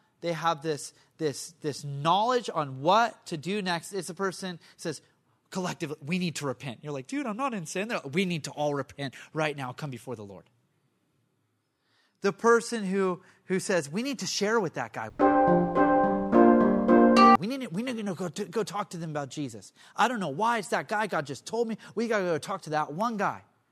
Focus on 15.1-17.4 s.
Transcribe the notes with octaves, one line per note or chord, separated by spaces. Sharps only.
D4 G4 C5
F3
D4 G4 C5
G3
A#3 D4 F4 C5
G3
A#3 D4 F4 C5
A#3 G4